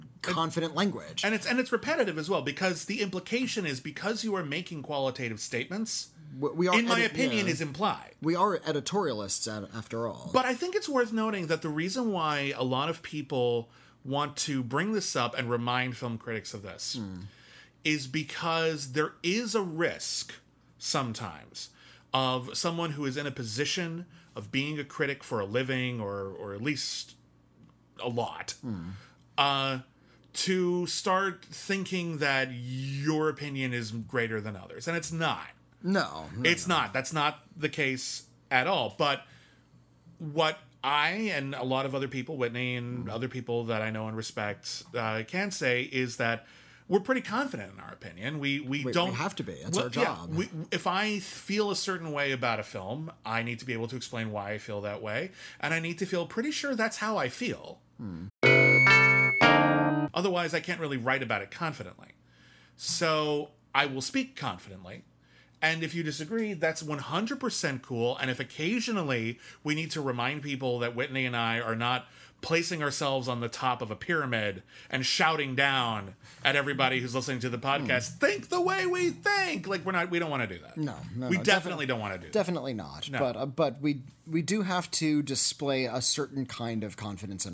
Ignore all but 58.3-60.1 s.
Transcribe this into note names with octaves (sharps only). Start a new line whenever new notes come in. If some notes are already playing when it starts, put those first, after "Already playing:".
G1 C3 B4 C#7
G3 A4
F2 D3 A#3 D#4 A#4